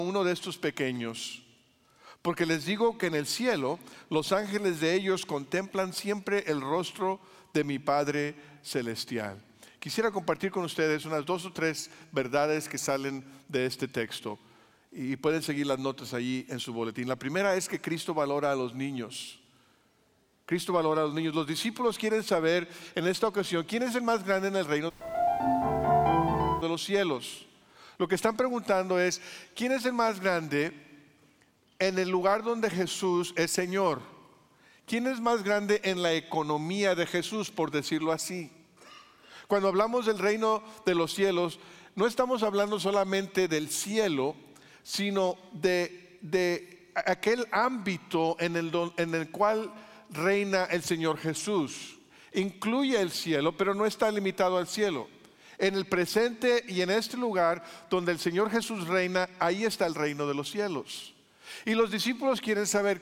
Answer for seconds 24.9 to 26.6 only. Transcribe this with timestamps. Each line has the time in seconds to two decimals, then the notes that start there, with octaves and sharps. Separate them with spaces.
25.01 E5
25.14 F5
25.27 G5
25.40 C3 F5 A5
25.61 D2 E5 G5
25.84 D2 F5 A5
26.06 E3 G5 B5
26.27 D2 A5
26.40 B5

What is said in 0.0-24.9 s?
uno de estos pequeños porque les digo que en el cielo los ángeles de ellos contemplan siempre el rostro de mi Padre Celestial. Quisiera compartir con ustedes unas dos o tres verdades que salen de este texto y pueden seguir las notas allí en su boletín. La primera es que Cristo valora a los niños. Cristo valora a los niños. Los discípulos quieren saber en esta ocasión quién es el más grande en el reino